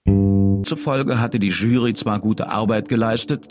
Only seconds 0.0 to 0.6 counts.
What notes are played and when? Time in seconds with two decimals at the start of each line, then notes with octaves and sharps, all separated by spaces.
0.08 G2